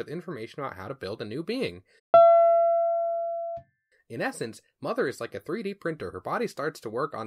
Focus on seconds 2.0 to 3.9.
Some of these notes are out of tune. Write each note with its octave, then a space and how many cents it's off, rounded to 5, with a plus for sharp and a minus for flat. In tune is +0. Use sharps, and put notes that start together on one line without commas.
E5 +40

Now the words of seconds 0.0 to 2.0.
with information about how to build a new being.